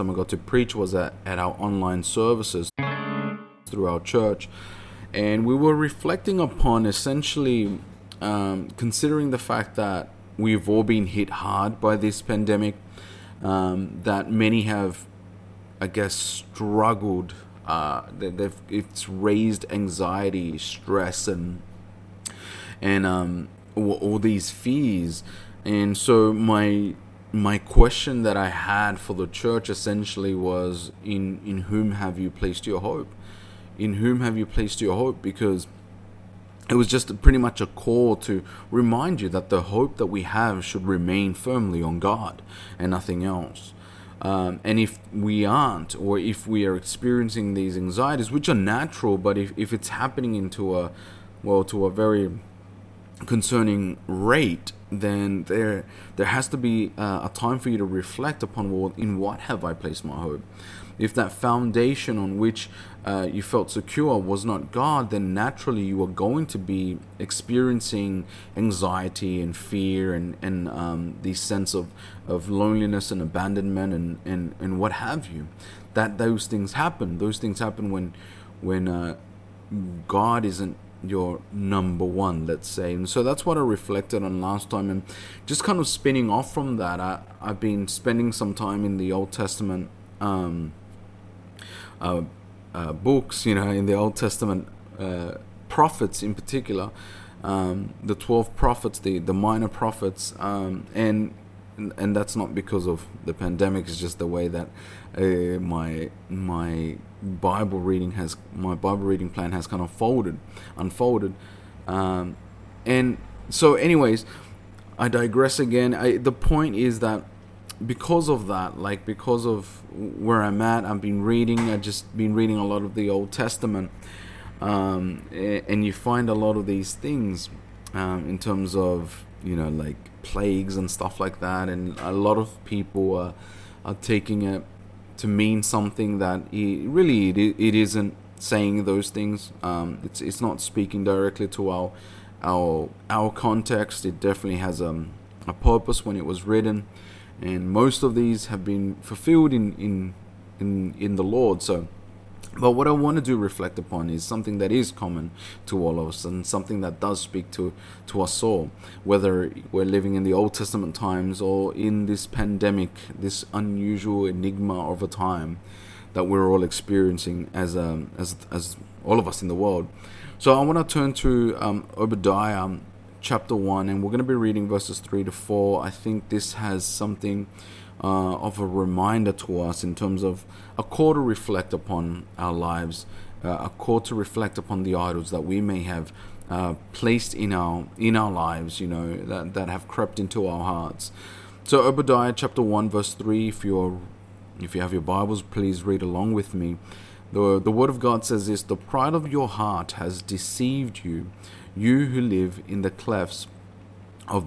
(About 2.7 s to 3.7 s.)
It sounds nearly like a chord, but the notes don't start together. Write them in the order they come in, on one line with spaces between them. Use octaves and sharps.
C#3 C#4 A3 D4 G#3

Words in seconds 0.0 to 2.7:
time I got to preach was at, at our online services